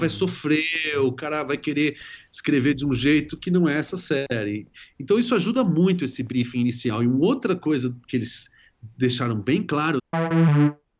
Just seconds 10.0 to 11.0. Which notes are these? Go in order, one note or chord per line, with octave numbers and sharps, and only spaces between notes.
E3
E3
D3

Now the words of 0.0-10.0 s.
vai uhum. sofrer, o cara vai querer escrever de um jeito que não é essa série. Então isso ajuda muito esse briefing inicial. E uma outra coisa que eles deixaram bem claro